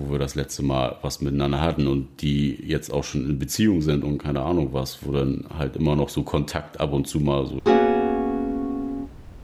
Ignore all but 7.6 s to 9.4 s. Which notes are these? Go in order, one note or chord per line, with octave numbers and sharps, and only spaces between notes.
A#3 B3 C#4 F#4 G#4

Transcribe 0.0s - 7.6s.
wo wir das letzte Mal was miteinander hatten und die jetzt auch schon in Beziehung sind und keine Ahnung was, wo dann halt immer noch so Kontakt ab und zu mal so